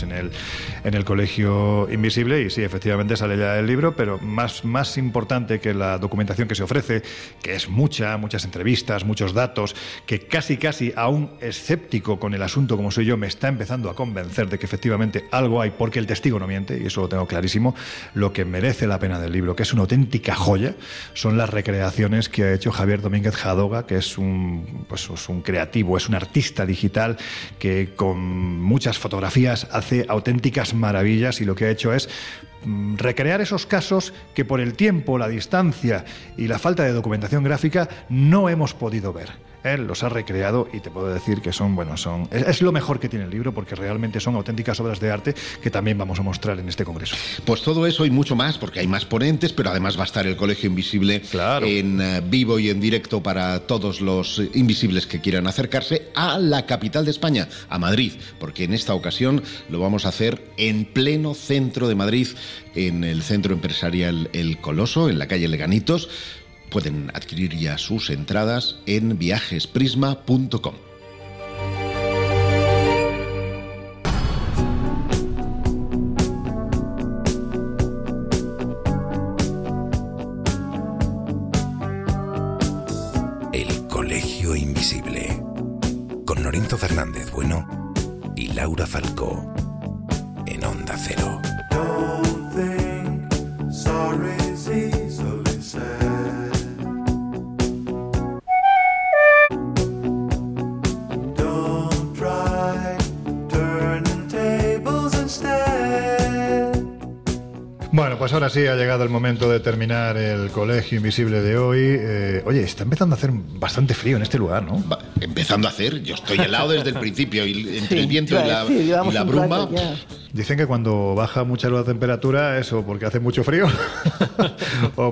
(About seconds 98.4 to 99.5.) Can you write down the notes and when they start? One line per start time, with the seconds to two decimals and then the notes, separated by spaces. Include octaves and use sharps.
98.48 F#5
98.61 G5
98.76 F#5
99.12 D5